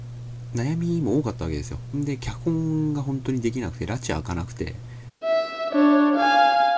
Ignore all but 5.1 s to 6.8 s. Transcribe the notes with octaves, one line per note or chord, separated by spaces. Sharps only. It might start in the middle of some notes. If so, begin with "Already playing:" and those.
E5
D4 C#5
F5 G#5